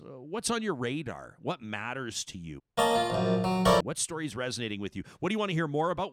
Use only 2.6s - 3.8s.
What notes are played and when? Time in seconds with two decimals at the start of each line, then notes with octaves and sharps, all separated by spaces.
2.78 A#3 C#4 D#5 A5
2.95 F4
3.10 A#1 F#2
3.44 F#3
3.65 F2 C#4 E4 A#4 D5 C#6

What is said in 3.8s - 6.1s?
What stories resonating with you? What do you want to hear more about?